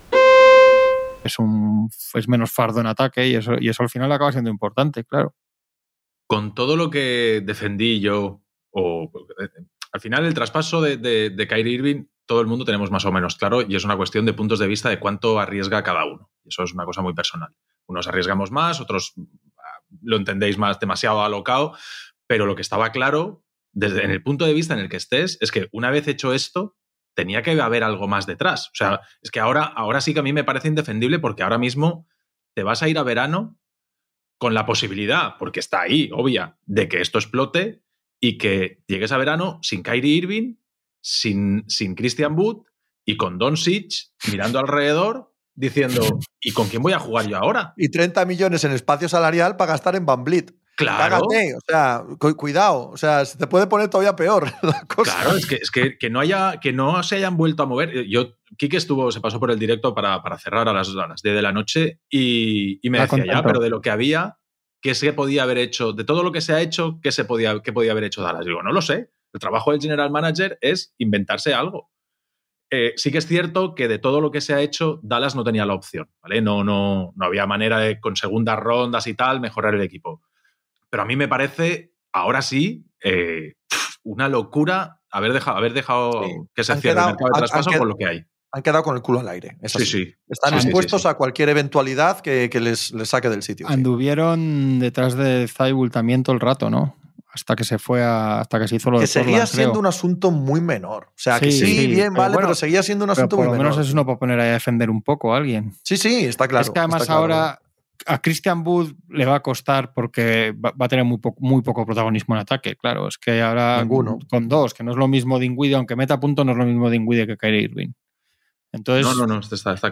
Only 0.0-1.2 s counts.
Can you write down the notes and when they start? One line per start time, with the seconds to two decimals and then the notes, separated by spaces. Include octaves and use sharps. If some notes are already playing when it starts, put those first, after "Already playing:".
0.13 C5